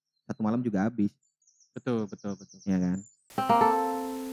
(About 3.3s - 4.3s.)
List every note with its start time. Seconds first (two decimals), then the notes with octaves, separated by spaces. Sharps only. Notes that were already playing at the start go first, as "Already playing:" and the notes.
3.38 C4
3.49 A#3
3.61 A4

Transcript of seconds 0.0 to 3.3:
satu malam juga habis, Betul betul betul. ya kan?